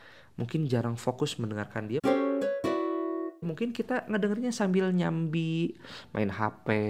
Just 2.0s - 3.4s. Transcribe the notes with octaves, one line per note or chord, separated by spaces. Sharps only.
C#4 F#4 G4 A4 C5 C#5
B4 C#5
E4 F#4 B4 D5